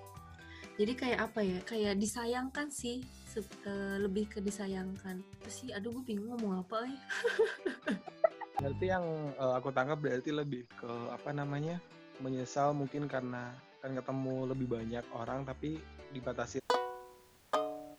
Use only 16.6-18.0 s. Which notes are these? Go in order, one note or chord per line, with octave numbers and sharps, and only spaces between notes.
F#4 B4
D3 D#5